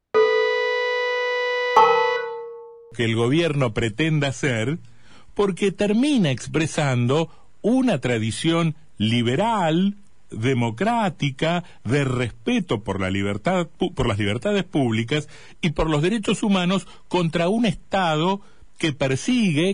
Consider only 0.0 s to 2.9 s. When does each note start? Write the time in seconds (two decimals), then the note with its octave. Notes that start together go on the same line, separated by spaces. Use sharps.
0.15 A4 B4
1.76 A#4 A5 C#6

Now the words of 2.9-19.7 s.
que el gobierno pretenda hacer, porque termina expresando una tradición liberal, democrática, de respeto por la libertad, por las libertades públicas y por los derechos humanos contra un Estado que persigue,